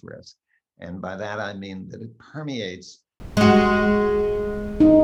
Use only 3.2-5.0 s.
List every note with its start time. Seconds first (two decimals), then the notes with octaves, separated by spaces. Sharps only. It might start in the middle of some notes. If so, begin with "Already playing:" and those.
3.37 G#3 F#4
4.80 D#4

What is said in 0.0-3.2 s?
risk. And by that, I mean that it permeates